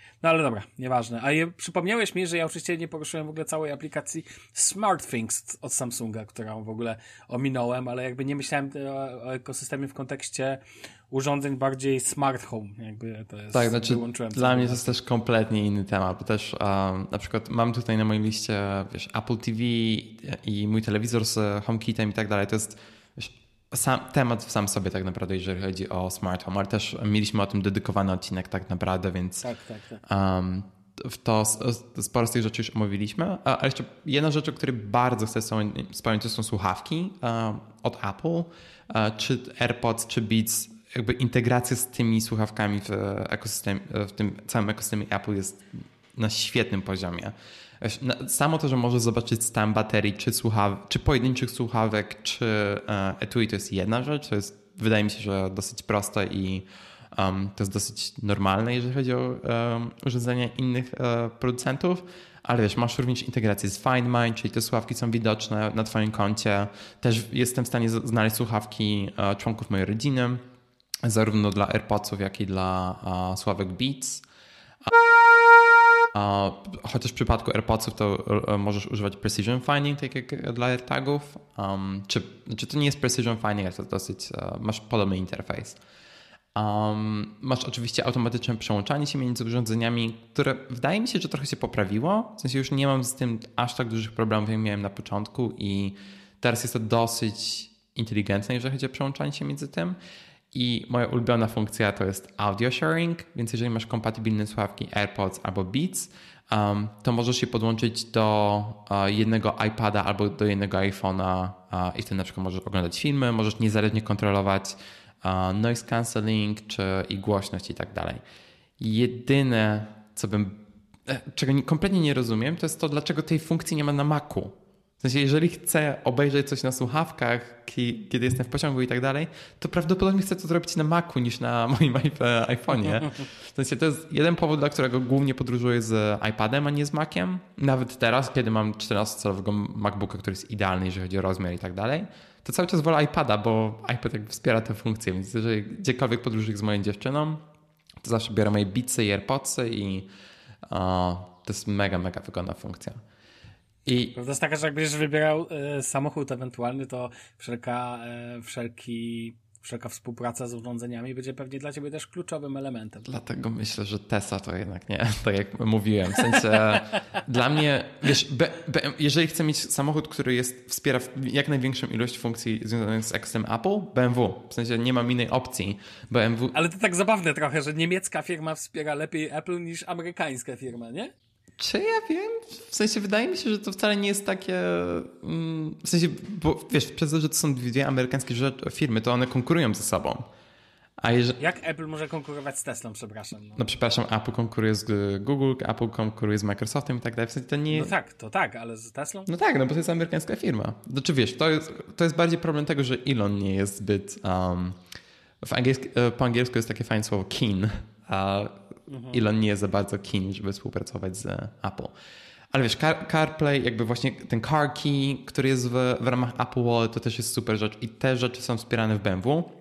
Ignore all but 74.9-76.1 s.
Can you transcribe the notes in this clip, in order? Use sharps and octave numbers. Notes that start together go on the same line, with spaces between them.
A#4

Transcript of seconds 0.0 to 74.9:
No ale dobra, nieważne. A je, przypomniałeś mi, że ja oczywiście nie poruszyłem w ogóle całej aplikacji SmartThings od Samsunga, którą w ogóle ominąłem, ale jakby nie myślałem o, o ekosystemie w kontekście urządzeń bardziej smart home, jakby to jest... Tak, znaczy dla mnie to jest też kompletnie inny temat, bo też um, na przykład mam tutaj na mojej liście, wiesz, Apple TV i mój telewizor z HomeKitem i tak dalej, to jest wiesz, sam, temat w sam sobie tak naprawdę, jeżeli chodzi o smart home, ale też mieliśmy o tym dedykowany odcinek tak naprawdę, więc tak, tak, tak. Um, to sporo z tych rzeczy już omówiliśmy. A jeszcze jedna rzecz, o której bardzo chcę wspomnieć, to są słuchawki um, od Apple, um, czy AirPods, czy Beats. Jakby integracja z tymi słuchawkami w, ekosystemie, w tym całym ekosystemie Apple jest na świetnym poziomie. Samo to, że możesz zobaczyć stan baterii, czy, słuchaw czy pojedynczych słuchawek, czy e, etui, to jest jedna rzecz. To jest, wydaje mi się, że dosyć proste i um, to jest dosyć normalne, jeżeli chodzi o um, urządzenia innych um, producentów. Ale wiesz, masz również integrację z Find My, czyli te słuchawki są widoczne na Twoim koncie. Też jestem w stanie znaleźć słuchawki uh, członków mojej rodziny, zarówno dla AirPodsów, jak i dla słuchawek Beats.